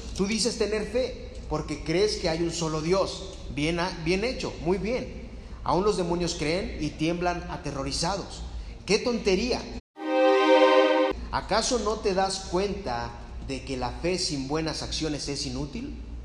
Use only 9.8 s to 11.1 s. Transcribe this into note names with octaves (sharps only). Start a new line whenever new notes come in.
D#4 G4 C5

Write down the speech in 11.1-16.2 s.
¿Acaso no te das cuenta de que la fe sin buenas acciones es inútil?